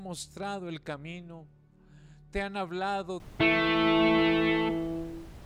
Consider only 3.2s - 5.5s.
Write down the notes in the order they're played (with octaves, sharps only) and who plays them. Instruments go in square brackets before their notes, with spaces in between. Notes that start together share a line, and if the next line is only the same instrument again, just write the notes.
[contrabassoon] E3 [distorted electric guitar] A3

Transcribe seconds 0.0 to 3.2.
mostrado el camino. Te han hablado